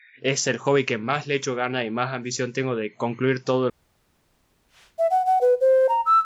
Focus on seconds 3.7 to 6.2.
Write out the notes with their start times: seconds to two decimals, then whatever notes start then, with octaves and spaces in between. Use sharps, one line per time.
4.99 E5
5.11 F#5
5.26 F#5
5.41 B4
5.61 C5
5.89 A#5
6.06 E6